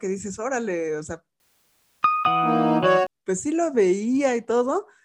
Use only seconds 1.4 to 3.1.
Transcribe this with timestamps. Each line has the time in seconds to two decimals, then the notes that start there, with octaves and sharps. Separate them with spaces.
2.04 D#6
2.25 E3 F#5 D#6
2.44 A#3 D#4
2.83 E3 F#3 F#4 C#5 D5